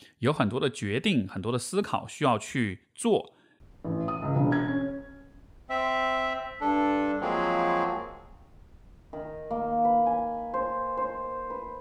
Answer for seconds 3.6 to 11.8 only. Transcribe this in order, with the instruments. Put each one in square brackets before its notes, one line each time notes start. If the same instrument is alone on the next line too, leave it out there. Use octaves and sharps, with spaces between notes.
[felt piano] A1
D#6
C#2
E1
G#6
C#4
[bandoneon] C4 E5
G2 D4 A4
F3 F#3 G#3 A#3 C4
[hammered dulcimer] D#3
A#3
B4
G#5
C5
C5
B4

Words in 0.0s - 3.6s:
有很多的决定、很多的思考需要去做。